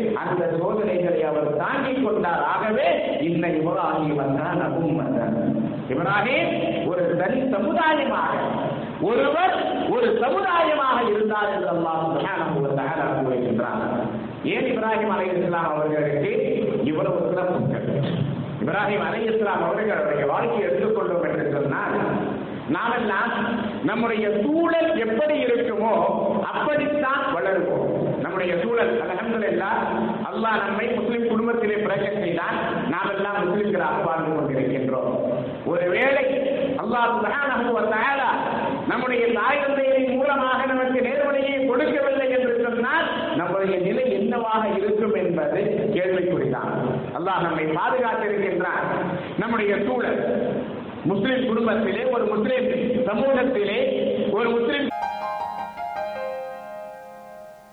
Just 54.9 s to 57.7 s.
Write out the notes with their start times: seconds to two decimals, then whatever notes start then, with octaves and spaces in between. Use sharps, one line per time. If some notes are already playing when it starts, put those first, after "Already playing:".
Already playing: D#5 F5 G5 G#5
55.02 G5 A#5
55.21 G#5 C6
55.40 G5 A#5
55.58 G5 A#5
55.77 F5 G#5
55.96 D#5 G5
56.15 C5 D#5